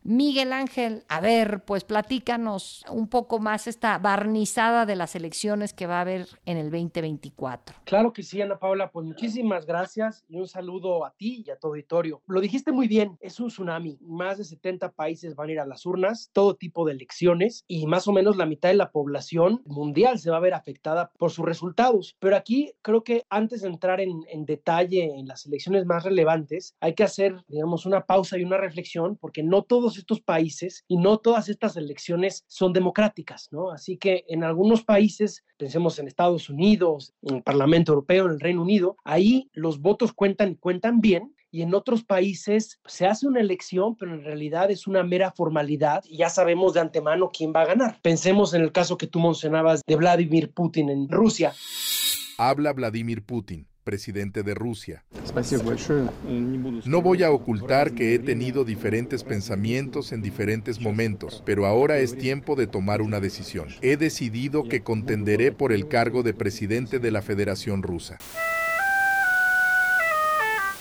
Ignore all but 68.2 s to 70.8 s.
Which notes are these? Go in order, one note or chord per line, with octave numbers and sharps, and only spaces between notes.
E5
G5
F#5
E5
D#5
A4
G4